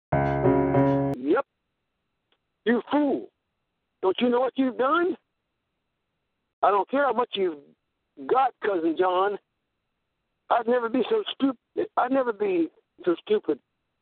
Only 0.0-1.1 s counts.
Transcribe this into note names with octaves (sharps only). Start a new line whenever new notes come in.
C#2
C#3 F#3
C#3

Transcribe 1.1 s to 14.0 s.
Yep. You fool. Don't you know what you've done? I don't care how much you've got, cousin John. I'd never be so stupid. I'd never be so stupid.